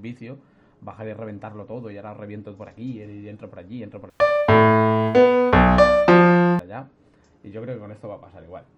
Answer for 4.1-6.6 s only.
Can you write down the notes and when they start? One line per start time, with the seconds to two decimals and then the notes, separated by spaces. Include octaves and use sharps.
4.20 D5
4.48 A2
5.15 B3
5.53 B1
5.78 D5
6.08 F3